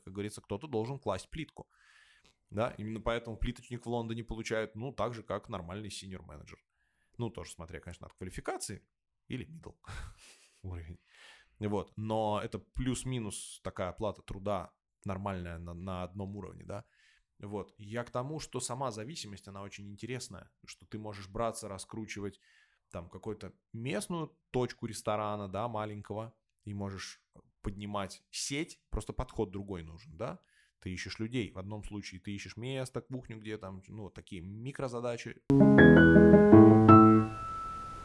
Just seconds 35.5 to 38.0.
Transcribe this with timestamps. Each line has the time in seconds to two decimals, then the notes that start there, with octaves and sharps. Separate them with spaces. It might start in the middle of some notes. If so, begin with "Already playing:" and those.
Already playing: C#3
35.60 G#3
35.78 E2 G#6
35.96 E2 F#6
36.15 G#3
36.33 G#3
36.52 A2
36.70 A2
36.88 A2 E6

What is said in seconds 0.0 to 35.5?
Как говорится, кто-то должен класть плитку. Да, именно поэтому плиточник в Лондоне получает, ну, так же, как нормальный синьор менеджер. Ну, тоже смотря, конечно, от квалификации или middle уровень. Вот, но это плюс-минус такая оплата труда нормальная на, на одном уровне, да. Вот. Я к тому, что сама зависимость, она очень интересная, что ты можешь браться, раскручивать там какую-то местную точку ресторана, да, маленького, и можешь поднимать сеть, просто подход другой нужен, да. Ты ищешь людей. В одном случае ты ищешь место, кухню, где там, ну, такие микрозадачи,